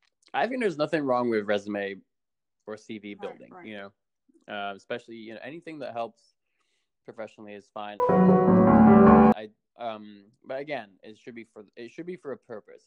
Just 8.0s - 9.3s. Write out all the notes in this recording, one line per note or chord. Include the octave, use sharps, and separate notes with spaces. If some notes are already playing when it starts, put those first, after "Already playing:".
Already playing: B4 B5
F#3
F#3
A1
D2
G3
D2